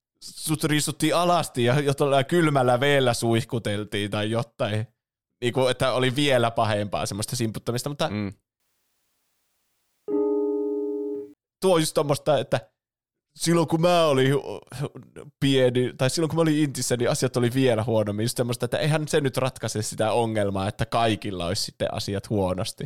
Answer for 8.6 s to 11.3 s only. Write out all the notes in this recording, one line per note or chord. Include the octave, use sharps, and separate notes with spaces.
D4 D#4 G#4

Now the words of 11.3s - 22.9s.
Tuo just tommoista, että silloin kun mä olin pieni, tai silloin kun mä olin Intissä, niin asiat oli vielä huonommin. Just semmoista, että eihän se nyt ratkaise sitä ongelmaa, että kaikilla olisi sitten asiat huonosti